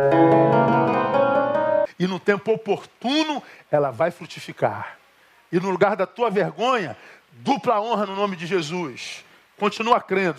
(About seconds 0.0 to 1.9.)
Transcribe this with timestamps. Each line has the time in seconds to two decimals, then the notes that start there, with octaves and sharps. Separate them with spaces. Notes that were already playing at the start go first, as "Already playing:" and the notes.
Already playing: C#3
0.11 E3
0.32 A3
0.52 A#3
0.68 A#3 B3
0.87 B3
0.93 C4
1.14 C#4
1.35 D4
1.54 D#4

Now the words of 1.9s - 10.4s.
E no tempo oportuno, ela vai frutificar. E no lugar da tua vergonha, dupla honra no nome de Jesus. Continua crendo.